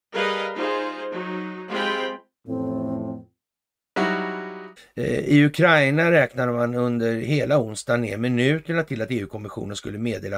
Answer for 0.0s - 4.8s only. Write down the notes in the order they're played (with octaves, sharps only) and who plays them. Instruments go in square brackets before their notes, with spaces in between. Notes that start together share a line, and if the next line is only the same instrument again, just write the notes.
[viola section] G3 G#4 A#4 B4 D#5 F5
D#4 F4 G#4 C5
F#3 D#4
G#3 C4 F4 G4 G5 B5
[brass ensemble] A1 F2 A2 [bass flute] C4
[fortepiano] F#3 G3 D#4 E4 F#4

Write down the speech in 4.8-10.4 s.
Eh, I Ukraina räknade man under hela onsdagen ner minuterna till att EU-kommissionen skulle meddela